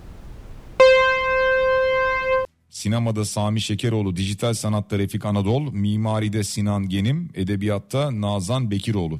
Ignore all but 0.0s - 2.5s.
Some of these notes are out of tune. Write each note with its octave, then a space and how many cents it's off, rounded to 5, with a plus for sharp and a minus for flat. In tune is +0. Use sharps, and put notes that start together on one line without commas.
C5 -5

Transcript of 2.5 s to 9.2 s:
sinemada Sami Şekeroğlu, dijital sanatta Refik Anadol, mimaride Sinan Genim, edebiyatta Nazan Bekiroğlu.